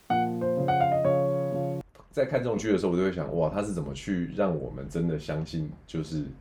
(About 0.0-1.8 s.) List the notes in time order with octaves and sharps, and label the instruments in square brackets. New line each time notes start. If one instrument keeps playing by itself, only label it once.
[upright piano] A#2 F3 F#5
C5
C#3 F3
F#5
F5
D#5
C#3 F3 C#5
C#3 F3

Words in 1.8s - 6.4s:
在看这种剧的时候，我就会想，哇，他是怎么去让我们真的相信，就是